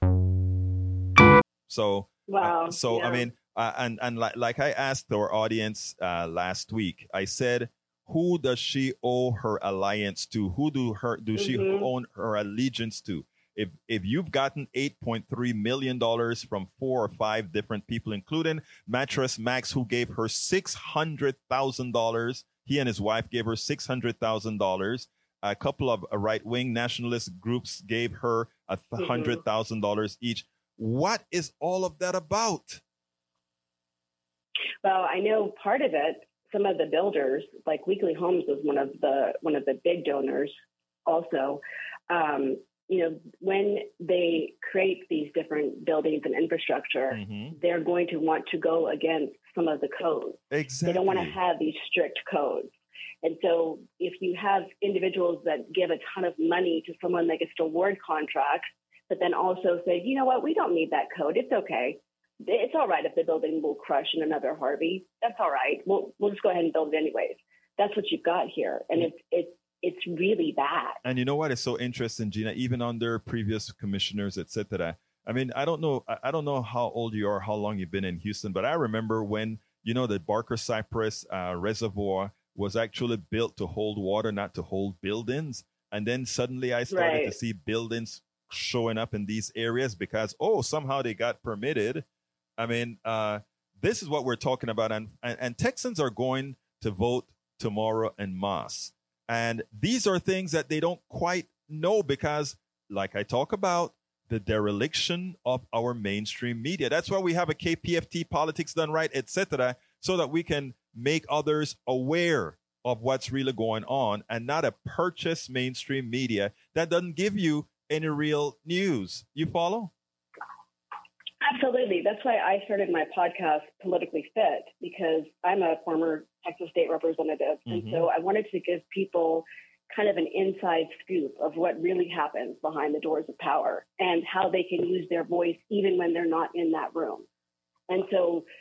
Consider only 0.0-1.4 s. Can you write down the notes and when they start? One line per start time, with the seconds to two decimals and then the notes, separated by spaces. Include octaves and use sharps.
0.02 F#2
1.18 C#2 D3 B4 D6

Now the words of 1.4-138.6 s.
So Wow. uh, so I mean, Uh, and and like, like I asked our audience uh, last week, I said, who does she owe her alliance to? Who do her do mm-hmm. she own her allegiance to? If if you've gotten eight point three million dollars from four or five different people, including Mattress Mack, who gave her six hundred thousand dollars, he and his wife gave her six hundred thousand dollars. A couple of right wing nationalist groups gave her a mm-hmm. hundred thousand dollars each. What is all of that about? Well, I know part of it some of the builders, like Weekley Homes was one of the one of the big donors also. Um, you know, when they create these different buildings and infrastructure, mm-hmm. they're going to want to go against some of the codes. Exactly. They don't want to have these strict codes. And so if you have individuals that give a ton of money to someone that gets to award contracts, but then also say, you know what, we don't need that code. It's okay it's all right if the building will crush in another Harvey. That's all right. We'll we'll just go ahead and build it anyways. That's what you've got here, and it's it's it's really bad. And you know what is so interesting, Gina? Even under previous commissioners, etc. I mean, I don't know. I don't know how old you are, how long you've been in Houston, but I remember when you know the Barker Cypress uh, Reservoir was actually built to hold water, not to hold buildings. And then suddenly I started right. to see buildings showing up in these areas because oh somehow they got permitted I mean, uh, this is what we're talking about, and, and, and Texans are going to vote tomorrow en masse, and these are things that they don't quite know because, like I talk about, the dereliction of our mainstream media. That's why we have a KPFT politics done right, etc., so that we can make others aware of what's really going on and not a purchase mainstream media that doesn't give you any real news. You follow? Absolutely. That's why I started my podcast, Politically Fit, because I'm a former Texas state representative. Mm-hmm. And so I wanted to give people kind of an inside scoop of what really happens behind the doors of power and how they can use their voice even when they're not in that room. And so